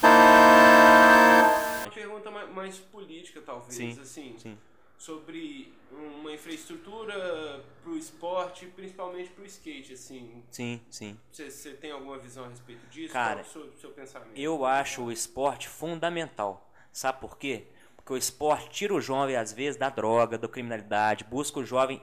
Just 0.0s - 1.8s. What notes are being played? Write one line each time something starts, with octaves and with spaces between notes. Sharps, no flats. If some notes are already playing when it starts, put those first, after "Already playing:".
A#3 D#4 E4 C5 A5 G6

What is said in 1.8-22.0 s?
uma pergunta mais, mais política, talvez, sim, assim. Sim. Sobre uma infraestrutura pro esporte, principalmente pro skate, assim. Sim, sim. Você tem alguma visão a respeito disso? Cara, Qual é o seu, seu pensamento? Eu acho o esporte fundamental. Sabe por quê? Porque o esporte tira o jovem, às vezes, da droga, da criminalidade, busca o jovem